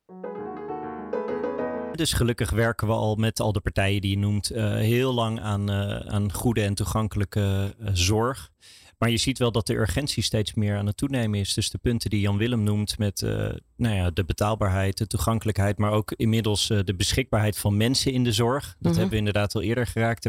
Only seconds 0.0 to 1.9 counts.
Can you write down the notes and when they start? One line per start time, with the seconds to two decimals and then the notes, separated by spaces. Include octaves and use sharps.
0.09 F#3
0.24 G#3 G#4 B4
0.35 D#2 G#4
0.45 F#4
0.54 D#3 G#4
0.68 D#2 F#4 A4
0.83 D#2
0.98 G#3
1.13 A3 G#4 B4
1.28 E2 G#4 B4
1.43 C#4 G#4 B4
1.58 E2 B4 D#5
1.74 A3